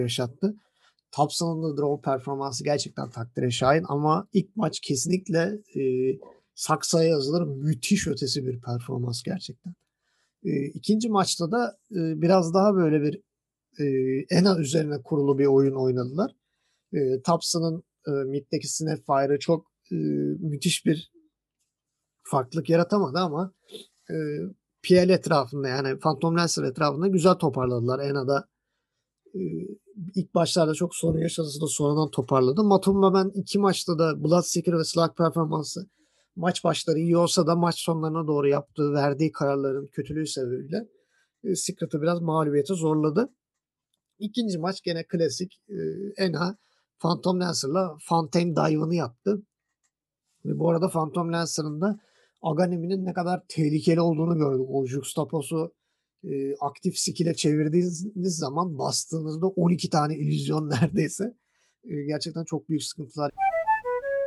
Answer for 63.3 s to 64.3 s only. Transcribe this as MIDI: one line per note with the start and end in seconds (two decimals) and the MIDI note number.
63.38 63.47 79
63.51 63.62 76
63.66 63.78 81
63.84 63.97 71
64.02 64.23 73